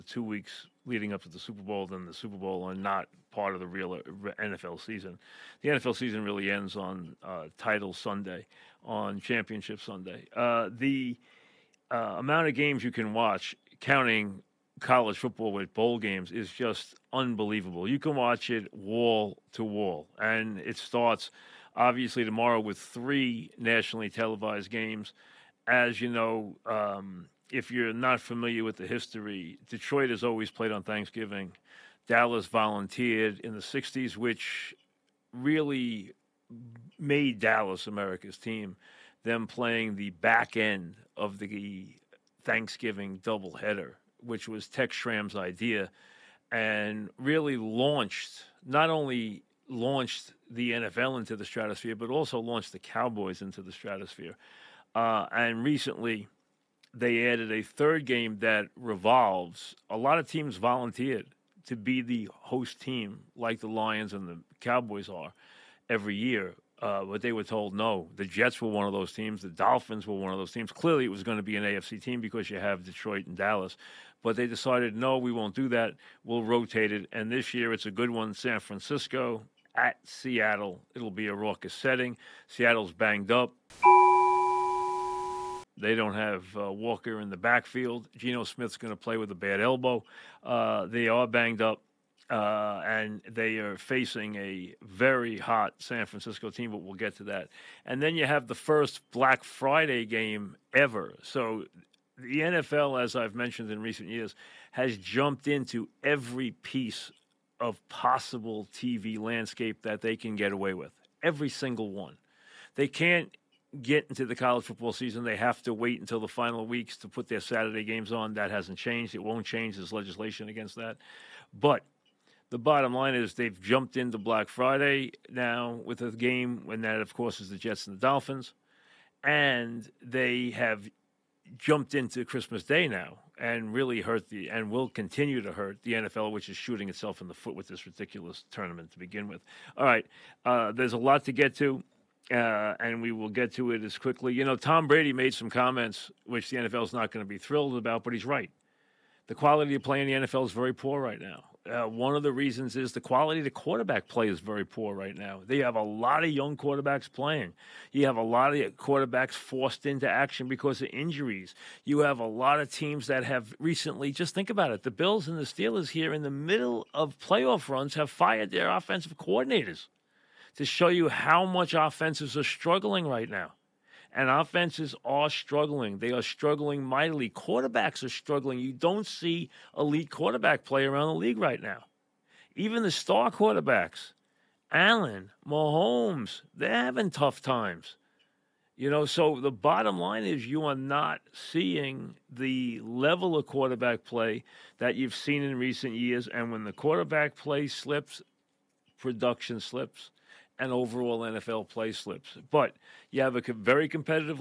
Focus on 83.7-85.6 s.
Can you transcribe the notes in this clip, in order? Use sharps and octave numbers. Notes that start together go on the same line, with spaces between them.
F#4 G#5 B5 D7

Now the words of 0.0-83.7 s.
two weeks leading up to the Super Bowl, then the Super Bowl are not part of the real NFL season. The NFL season really ends on uh, Title Sunday, on Championship Sunday. Uh, the uh, amount of games you can watch, counting college football with bowl games, is just unbelievable. You can watch it wall to wall, and it starts obviously tomorrow with three nationally televised games. As you know, um, if you're not familiar with the history, Detroit has always played on Thanksgiving. Dallas volunteered in the 60s, which really made Dallas America's team them playing the back end of the Thanksgiving doubleheader, which was Tex Schramm's idea, and really launched not only launched the NFL into the stratosphere, but also launched the Cowboys into the stratosphere. Uh, and recently, they added a third game that revolves. A lot of teams volunteered to be the host team, like the Lions and the Cowboys are every year. Uh, but they were told no. The Jets were one of those teams. The Dolphins were one of those teams. Clearly, it was going to be an AFC team because you have Detroit and Dallas. But they decided, no, we won't do that. We'll rotate it. And this year, it's a good one San Francisco at Seattle. It'll be a raucous setting. Seattle's banged up.